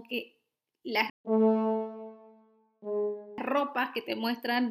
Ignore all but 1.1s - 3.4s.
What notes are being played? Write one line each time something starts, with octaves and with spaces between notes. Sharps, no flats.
A3
G#3